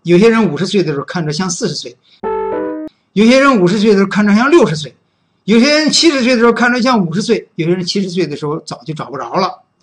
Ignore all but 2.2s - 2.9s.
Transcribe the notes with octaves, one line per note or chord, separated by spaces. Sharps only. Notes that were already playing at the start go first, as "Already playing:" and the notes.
G3 A4
D#4 B4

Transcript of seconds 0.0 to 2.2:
有些人五十岁的时候看着像四十岁，